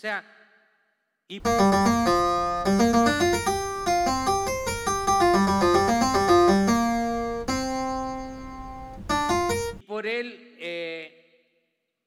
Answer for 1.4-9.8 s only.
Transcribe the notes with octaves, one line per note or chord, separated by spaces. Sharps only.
A#3
G3
G3
A#3
F3
G3
A#3
A#3
D4
F4
A#4
G4
F4
C4
G4
C5
A#4
G4
G4
F4
G3
G3
F3
G3
A#3
C4
G3
F3
G3
A#3
C4
D4
F4
A#4